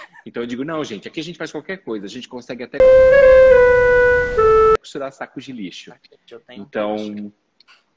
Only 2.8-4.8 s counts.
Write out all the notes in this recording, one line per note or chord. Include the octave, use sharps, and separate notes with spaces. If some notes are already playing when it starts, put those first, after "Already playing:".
Already playing: C5
C#5
C5
B4
A4